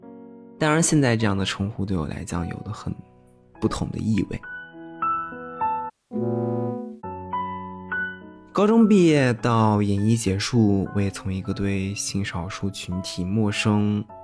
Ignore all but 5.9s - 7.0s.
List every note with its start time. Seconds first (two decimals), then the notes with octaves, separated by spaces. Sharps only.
6.13 A#2 A3 B3 F#4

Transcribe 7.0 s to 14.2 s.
高中毕业到演艺结束，我也从一个对性少数群体陌生，